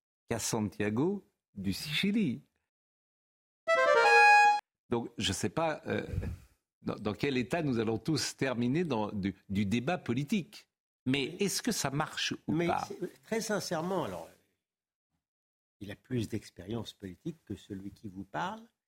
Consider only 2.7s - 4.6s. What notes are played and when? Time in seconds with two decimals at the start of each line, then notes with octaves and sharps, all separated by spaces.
3.68 E5
3.77 C5
3.86 D5
3.95 A#4
4.04 G#5